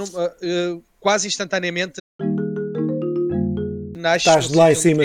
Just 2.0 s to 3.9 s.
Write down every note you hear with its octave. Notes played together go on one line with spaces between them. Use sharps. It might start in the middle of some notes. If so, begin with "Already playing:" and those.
D#3 G3 A#3 D#4 G4
G#4
G#4
D#3 A#3 D#4 A#4
C5
F4
F4
F2 D3 G3 A#3
G#4